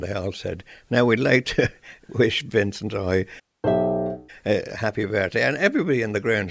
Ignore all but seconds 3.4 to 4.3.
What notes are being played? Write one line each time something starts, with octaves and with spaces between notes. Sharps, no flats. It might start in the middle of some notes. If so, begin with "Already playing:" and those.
B1 G4 C5 E5